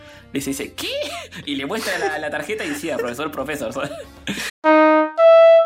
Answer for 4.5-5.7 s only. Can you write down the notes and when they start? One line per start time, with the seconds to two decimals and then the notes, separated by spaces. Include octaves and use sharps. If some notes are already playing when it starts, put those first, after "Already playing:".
4.65 D#4
5.18 E5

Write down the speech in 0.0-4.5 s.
Le dice, ¿qué? Y le muestra la, tarjeta y dice, "Ah, profesor Professorson.